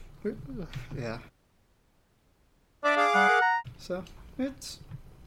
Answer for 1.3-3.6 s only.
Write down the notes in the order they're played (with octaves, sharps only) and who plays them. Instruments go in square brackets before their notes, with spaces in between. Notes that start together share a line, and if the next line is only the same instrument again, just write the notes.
[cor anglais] D4 [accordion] D5 E5 D6
[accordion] G#4 F5 D6
[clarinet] G3 [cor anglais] F#5
[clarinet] A#4
A#5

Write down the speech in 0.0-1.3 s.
Yeah.